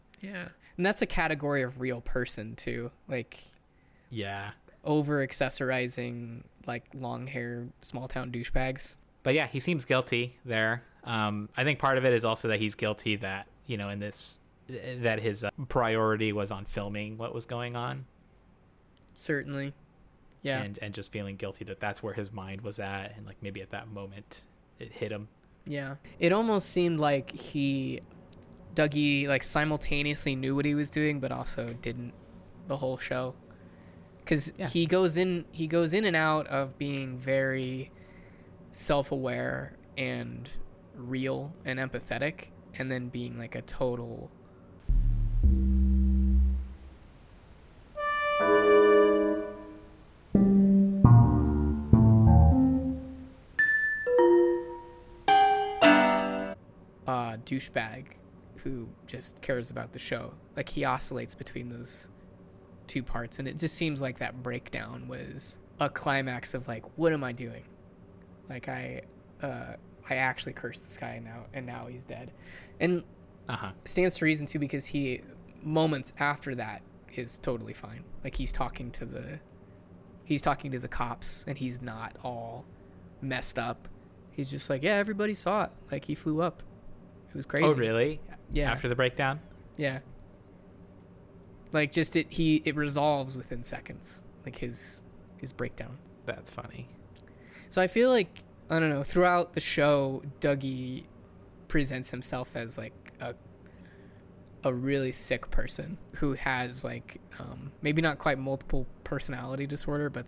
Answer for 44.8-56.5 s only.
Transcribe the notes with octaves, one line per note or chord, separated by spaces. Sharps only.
D1
C2
D5
G#2 E4 B4
G3
A#2
D2
A2
D#2
C4
A6
B4
F4
G#4 G5
G3 B3 D4 E5 A#5